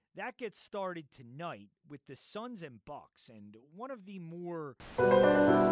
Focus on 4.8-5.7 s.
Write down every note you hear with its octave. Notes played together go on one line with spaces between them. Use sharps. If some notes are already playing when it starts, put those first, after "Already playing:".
B2 G3 B4
C5
D4
D4
B2 G3 E4